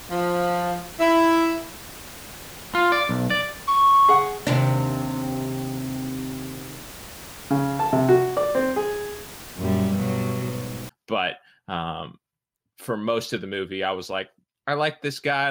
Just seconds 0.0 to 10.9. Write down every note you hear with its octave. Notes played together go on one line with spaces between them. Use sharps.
F3
E4
F4
D5
B1
D5
C#6
G#4 F#5
D#2 C3 D4
C#3
A5
C3
F#4
D5
C4
G#4
F#2 A#2 G3
G2 B2 F#3
G#2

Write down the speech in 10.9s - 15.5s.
But um, for most of the movie, I was like, I like this guy.